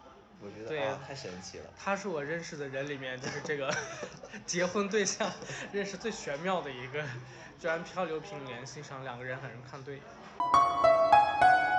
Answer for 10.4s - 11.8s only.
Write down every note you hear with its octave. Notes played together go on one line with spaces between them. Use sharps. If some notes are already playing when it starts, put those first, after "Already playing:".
Already playing: B5
C#6
E5
G#5
F#5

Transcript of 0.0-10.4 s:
我觉得对得啊太神奇了。他是我认识的人里面，就是这个结婚对象认识最玄妙的一个，居然漂流瓶联系上，两个人还能看对眼。